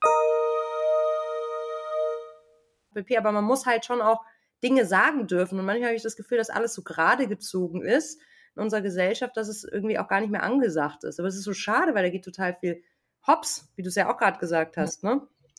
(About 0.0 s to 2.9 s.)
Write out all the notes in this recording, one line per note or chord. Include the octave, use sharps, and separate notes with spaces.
A#4 D#5 D#6